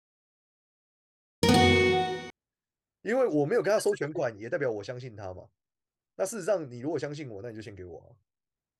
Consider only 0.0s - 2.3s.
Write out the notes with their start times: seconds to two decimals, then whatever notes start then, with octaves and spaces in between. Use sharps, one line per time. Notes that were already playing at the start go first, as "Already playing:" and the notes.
1.43 A#4
1.49 B3
1.54 F#4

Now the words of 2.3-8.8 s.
因为我没有跟他收全款，也代表我相信他嘛。那事实上，你如果相信我，那你就先给我，